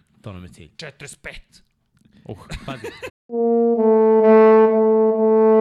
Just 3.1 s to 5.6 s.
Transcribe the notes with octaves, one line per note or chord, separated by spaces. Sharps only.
A#3
A3
A3
A3
A3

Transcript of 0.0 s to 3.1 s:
To nam je cilj. 45. Uh, Pazi,